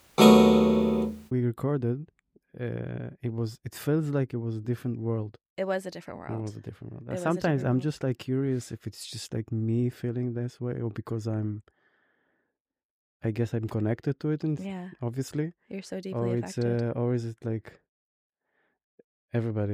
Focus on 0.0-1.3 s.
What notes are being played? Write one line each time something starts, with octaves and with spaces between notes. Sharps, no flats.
D#2 F#3 A3 B3 D#5 C#6